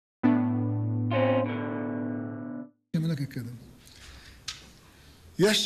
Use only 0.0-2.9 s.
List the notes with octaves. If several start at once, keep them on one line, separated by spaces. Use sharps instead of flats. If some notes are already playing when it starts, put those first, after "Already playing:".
A2 B3 D4
C4 C#4 F4
B2 D3